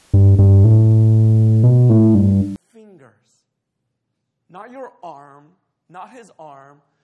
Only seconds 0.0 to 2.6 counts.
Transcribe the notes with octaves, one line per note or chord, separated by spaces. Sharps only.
G2
G2
A2
B2
A2
G2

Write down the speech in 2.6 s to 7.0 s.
fingers. Not your arm, not his arm,